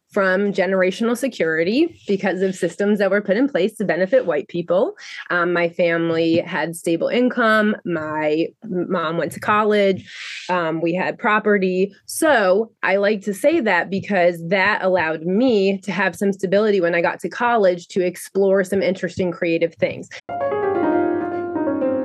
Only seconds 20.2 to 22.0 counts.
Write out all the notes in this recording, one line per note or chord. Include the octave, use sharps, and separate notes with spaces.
F5
C#5
G#4
G4
F4
D#4
F4
F4
F4
D#4
C#4
C4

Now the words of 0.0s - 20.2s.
from generational security because of systems that were put in place to benefit white people. Um, my family had stable income. My mom went to college. Um, we had property. So I like to say that because that allowed me to have some stability when I got to college to explore some interesting creative things.